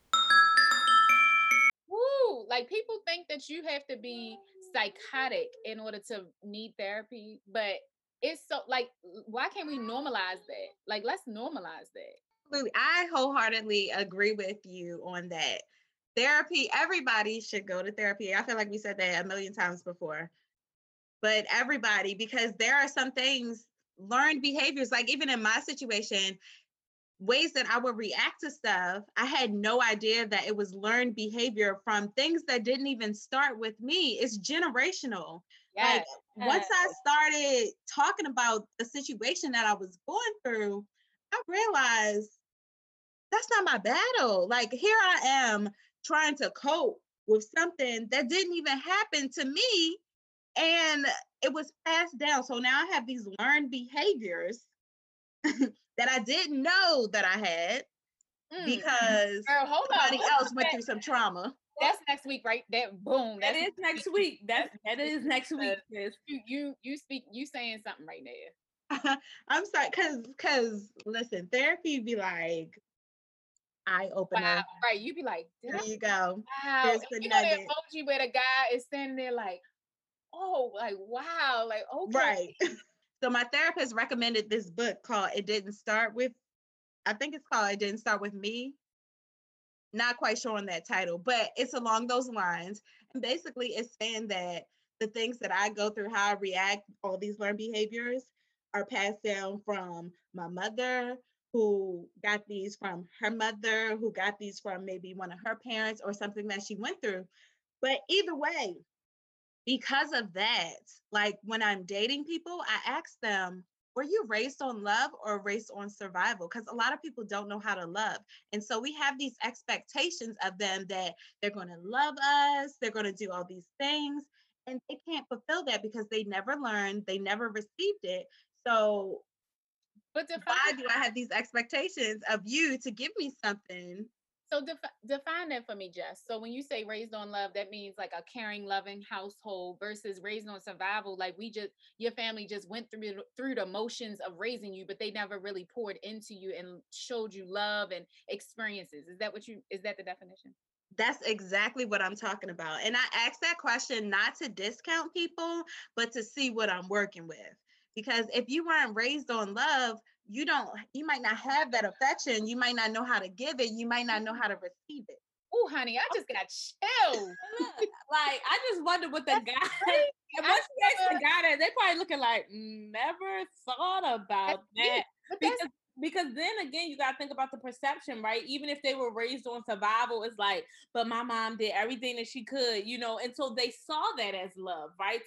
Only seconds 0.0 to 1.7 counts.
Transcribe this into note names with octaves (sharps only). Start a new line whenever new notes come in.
E6
G#6
A6
E6
G7
D7
C#7